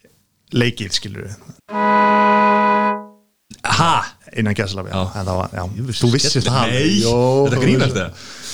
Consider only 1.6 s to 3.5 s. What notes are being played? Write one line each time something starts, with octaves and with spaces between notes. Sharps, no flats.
G#3 B4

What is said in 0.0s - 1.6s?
leikið skilur